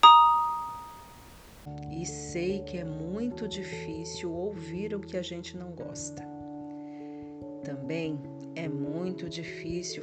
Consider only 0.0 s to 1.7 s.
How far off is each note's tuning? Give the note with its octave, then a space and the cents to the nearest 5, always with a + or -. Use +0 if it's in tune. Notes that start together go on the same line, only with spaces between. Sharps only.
A#5 +15 D#6 +0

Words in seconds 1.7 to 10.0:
e sei que é muito difícil ouvir o que a gente não gosta. Também é muito difícil